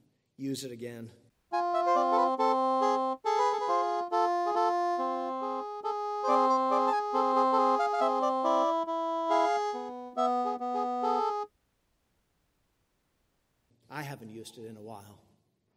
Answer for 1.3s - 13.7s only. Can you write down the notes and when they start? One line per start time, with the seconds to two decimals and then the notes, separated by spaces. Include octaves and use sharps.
1.52 F4 G#5
1.74 E5
1.86 C5
1.96 C4 D5
2.12 A4
2.17 B4
2.38 C4 A4
2.82 G#4
3.25 G#4 A4
3.38 B4
3.52 A4
3.61 B4
3.68 F4 C5
4.11 F4 A4
4.46 G#4
4.54 F4 A4
4.99 C4
5.42 G#4
5.84 G#4 A4
6.24 C5
6.28 C4 D5
6.50 C5
6.71 G#4 D5
6.87 A5
6.92 G#5
7.14 C4 A4
7.36 G#4
7.53 A4
7.57 G#4
7.79 F5
7.93 F5
8.01 C4 E5
8.22 D5
8.44 E4 D5
8.87 E4
9.30 G#4 F5
9.74 B3
10.16 B3 E5
10.45 G#4
10.60 B3
10.74 G#4
11.03 G#4 A4